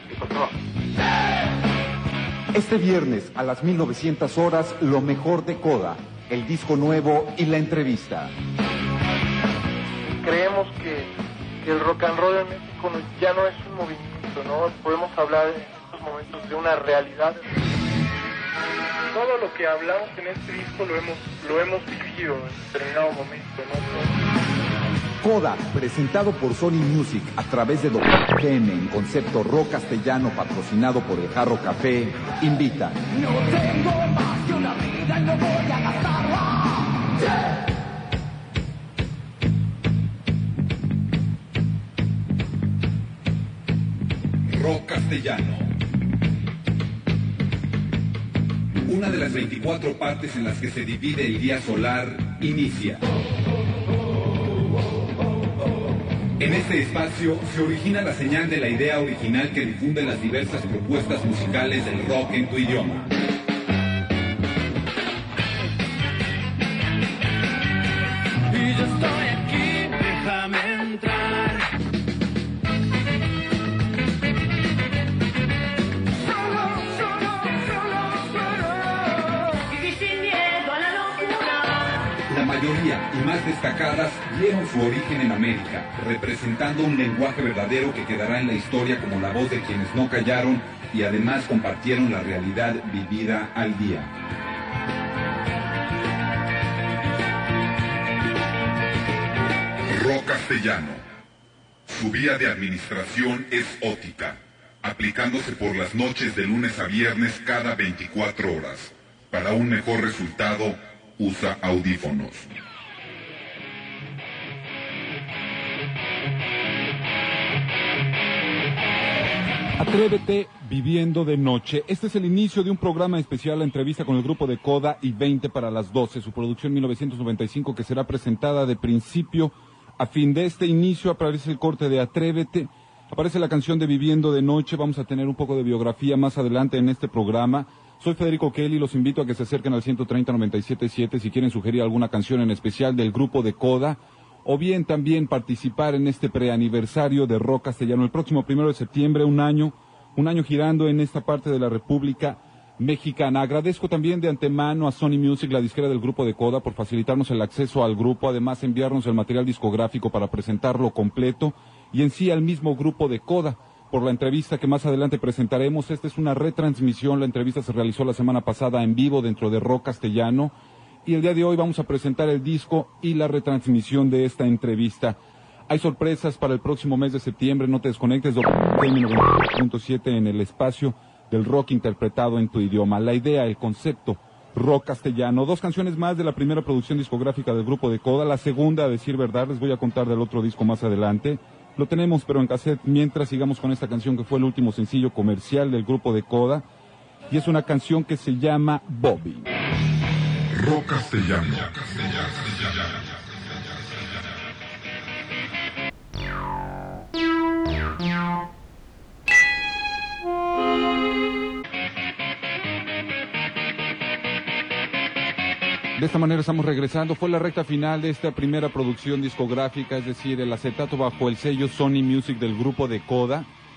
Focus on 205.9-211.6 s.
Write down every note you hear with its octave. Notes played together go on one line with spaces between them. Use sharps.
F#1
E4
D#2
F3
G#5 B6 E7
F4
C4 G#4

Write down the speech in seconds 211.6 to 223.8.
De esta manera estamos regresando. Fue la recta final de esta primera producción discográfica, es decir, el acetato bajo el sello Sony Music del grupo de Coda.